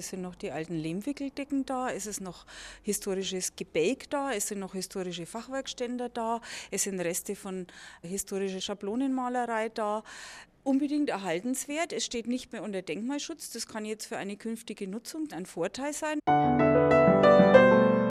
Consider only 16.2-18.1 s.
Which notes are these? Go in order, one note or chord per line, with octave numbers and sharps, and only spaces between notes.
D3 F#5
E2
D3 E5
B3
B3 E5
G3
B3 D5
G3
B2 C5
A3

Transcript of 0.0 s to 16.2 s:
Es sind noch die alten Lehmwickeldecken da, es ist noch historisches Gebälk da, es sind noch historische Fachwerkständer da, es sind Reste von historischer Schablonenmalerei da unbedingt erhaltenswert. Es steht nicht mehr unter Denkmalschutz. Das kann jetzt für eine künftige Nutzung ein Vorteil sein.